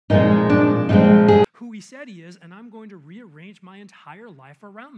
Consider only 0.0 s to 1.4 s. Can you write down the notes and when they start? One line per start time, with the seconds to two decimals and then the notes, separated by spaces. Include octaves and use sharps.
0.10 A#2 F3 G#3 C4 D#4
0.50 D4
0.89 A#2 F3 G#3 C4 D#4
1.28 G#4